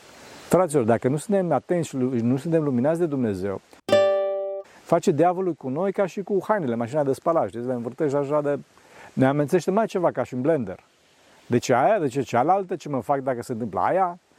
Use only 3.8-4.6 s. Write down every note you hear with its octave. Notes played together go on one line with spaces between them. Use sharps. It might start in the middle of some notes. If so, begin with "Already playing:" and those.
G4 D5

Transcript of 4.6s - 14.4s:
face diavolul cu noi ca și cu hainele, mașina de spălat, știți, le învârtești așa de... Ne amenințește mai ceva ca și un blender. De ce aia, de ce cealaltă, ce mă fac dacă se întâmplă aia?